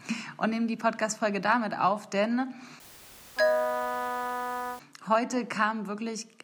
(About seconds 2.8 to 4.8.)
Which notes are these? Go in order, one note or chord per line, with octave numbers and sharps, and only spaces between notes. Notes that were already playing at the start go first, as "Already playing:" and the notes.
B3 D#5 G#6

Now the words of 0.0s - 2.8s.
und nehmen die Podcast-Folge damit auf, denn